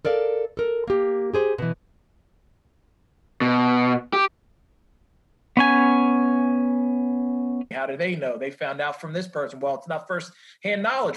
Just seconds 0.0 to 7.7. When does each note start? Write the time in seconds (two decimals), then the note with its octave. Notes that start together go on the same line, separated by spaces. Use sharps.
0.05 A4 A#4 D5 F5
0.57 A4 A#4
0.87 A#3 G4
1.34 G4 G#4 C5
1.58 B2 E3
3.41 B2
4.13 G4
5.57 B3 C#4 G#5